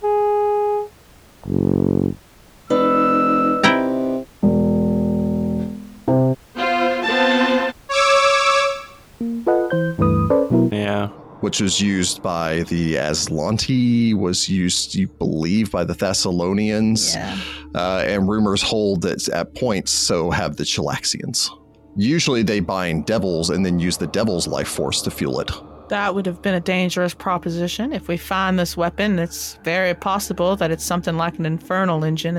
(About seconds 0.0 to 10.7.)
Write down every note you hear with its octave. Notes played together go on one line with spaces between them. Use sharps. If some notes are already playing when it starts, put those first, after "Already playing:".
G#4
F#1
F1 D#4 B4 D5 E6
C3 E4 G5 A#5
E1
C3
B3 F4 C5
B3 C4 F4 C5 A5
C#5 D6 E6
A#3
F4 A4 B4 D#5 F#5
E3 C5 G6
D2 G2 E3 A3 B4 D#6
C#4 A4 B4 C5 D5
B2 F#3 B3 E4 A#4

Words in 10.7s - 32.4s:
Yeah. Which was used by the Azlanti, was used, you believe, by the Thassilonians, Yeah. uh, and rumors hold that at points so have the Chelaxians. Usually they bind devils and then use the devil's life force to fuel it. That would have been a dangerous proposition. If we find this weapon, it's very possible that it's something like an infernal engine